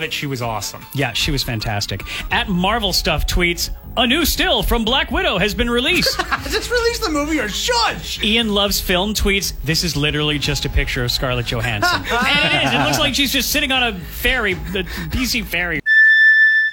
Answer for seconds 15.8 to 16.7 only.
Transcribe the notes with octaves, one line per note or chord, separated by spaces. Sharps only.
A6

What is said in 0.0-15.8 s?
it. She was awesome. Yeah, she was fantastic. At Marvel Stuff tweets, a new still from Black Widow has been released. Just release the movie or shush. Ian Loves Film tweets, this is literally just a picture of Scarlett Johansson. and it is. It looks like she's just sitting on a ferry, the BC ferry